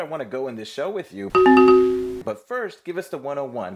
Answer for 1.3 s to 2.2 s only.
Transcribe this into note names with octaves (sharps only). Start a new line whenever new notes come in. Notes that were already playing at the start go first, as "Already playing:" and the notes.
F#4
C4
F#4
F#4